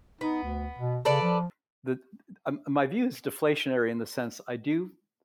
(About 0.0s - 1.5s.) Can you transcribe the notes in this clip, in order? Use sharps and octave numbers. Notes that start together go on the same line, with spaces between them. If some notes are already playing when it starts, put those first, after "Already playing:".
B3 D#4
D2
B2
C#3 A4 B4 D5
F3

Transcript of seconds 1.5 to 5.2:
The um, my view is deflationary in the sense I do.